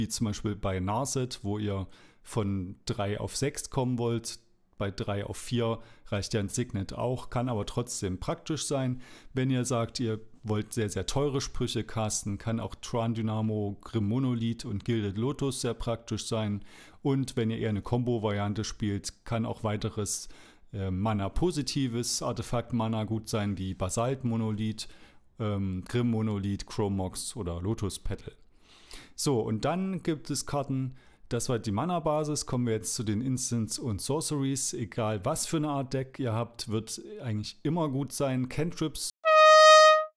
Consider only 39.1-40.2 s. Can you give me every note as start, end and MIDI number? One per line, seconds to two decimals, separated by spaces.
39.27 40.02 75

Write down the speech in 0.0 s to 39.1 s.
wie zum Beispiel bei Narset, wo ihr von 3 auf 6 kommen wollt bei 3 auf 4 reicht ja ein Signet auch, kann aber trotzdem praktisch sein. Wenn ihr sagt, ihr wollt sehr, sehr teure Sprüche casten, kann auch Tron Dynamo, Grim Monolith und Gilded Lotus sehr praktisch sein. Und wenn ihr eher eine Combo-Variante spielt, kann auch weiteres äh, Mana-positives Artefakt-Mana gut sein, wie Basalt Monolith, ähm, Grim Monolith, Chromox oder Lotus Petal. So, und dann gibt es Karten, das war die Mana-Basis. Kommen wir jetzt zu den Instants und Sorceries. Egal was für eine Art Deck ihr habt, wird eigentlich immer gut sein, Cantrips